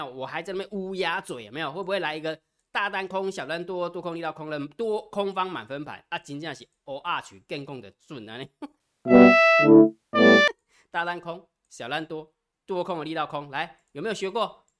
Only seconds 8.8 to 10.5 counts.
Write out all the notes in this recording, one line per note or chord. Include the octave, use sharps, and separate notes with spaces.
B2 G3 B3 E5
D3 A3 E4 A4
A2 G3 B3 D5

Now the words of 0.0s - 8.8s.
我还在那边乌鸦嘴，有没有？会不会来一个大单空、小单多、多空力道空的多空方满分盘啊？真正是 O R 取更空的准啊！